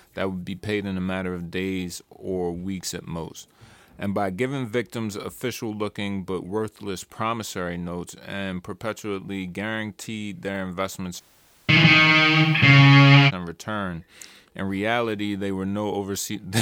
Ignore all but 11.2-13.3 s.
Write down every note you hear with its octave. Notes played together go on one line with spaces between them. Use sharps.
D#3
E3
D#3
C#3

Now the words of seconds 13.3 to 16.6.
in return. In reality, they were no overseas